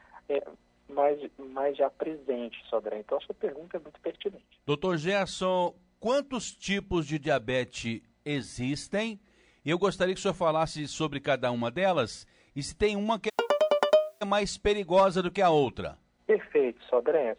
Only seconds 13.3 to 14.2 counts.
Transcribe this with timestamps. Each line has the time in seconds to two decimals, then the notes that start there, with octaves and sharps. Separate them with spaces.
13.39 A#4
13.50 D5
13.61 D#5
13.71 D5
13.83 D5
13.93 D#5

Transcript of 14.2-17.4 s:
é mais perigosa do que a outra. Perfeito, Sodré.